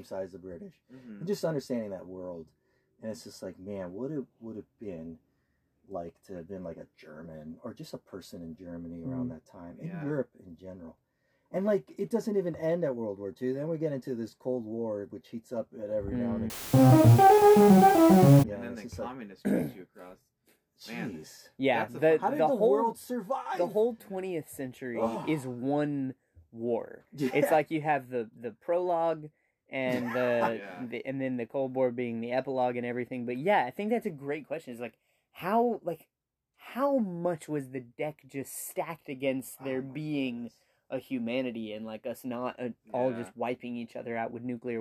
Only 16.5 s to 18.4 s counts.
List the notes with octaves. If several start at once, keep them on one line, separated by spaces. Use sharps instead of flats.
C3
D#4
A#2
G4
G#4
G#4
G#3
F#3
G4
E4
F#3
C#3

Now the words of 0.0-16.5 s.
side as the British Mhm. and just understanding that world and it's just like man what it would have been like to have been like a german or just a person in germany around that time in Yeah. europe in general and like it doesn't even end at world war ii then we get into this cold war which heats up at every now and Mm.